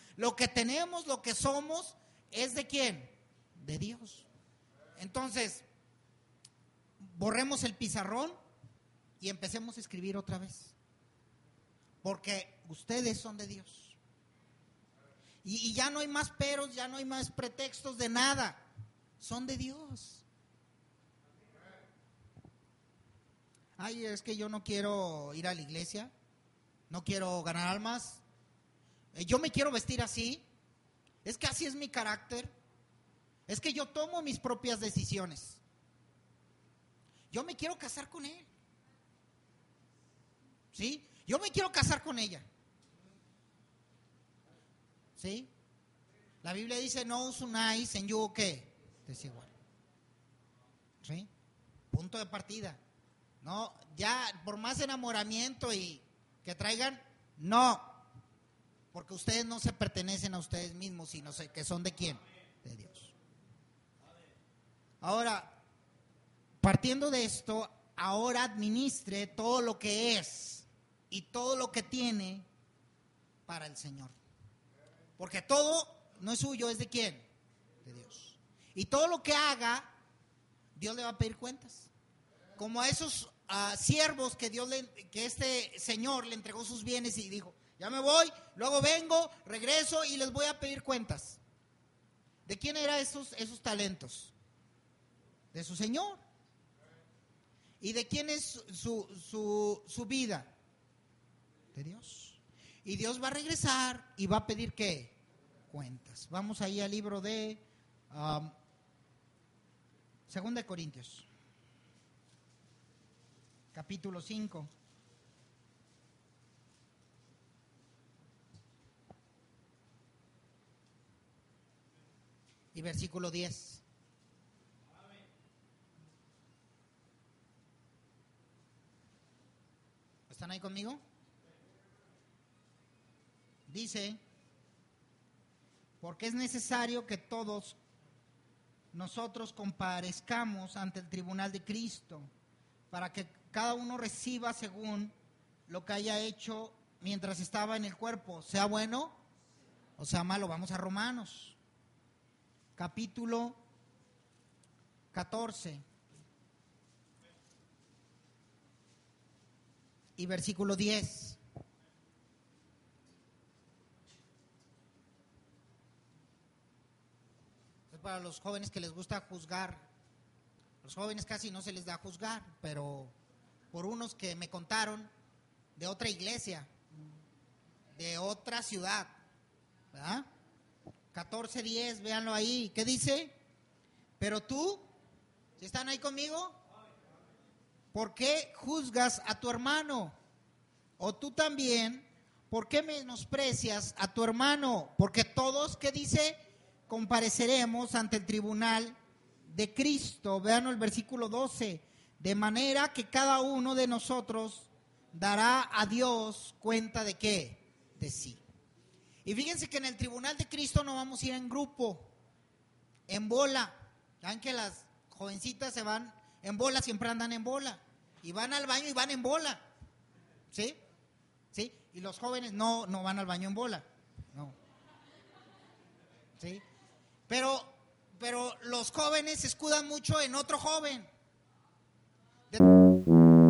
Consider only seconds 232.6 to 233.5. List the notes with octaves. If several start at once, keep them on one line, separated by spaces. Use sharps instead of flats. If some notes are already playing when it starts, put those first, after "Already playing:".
Already playing: F#2
E2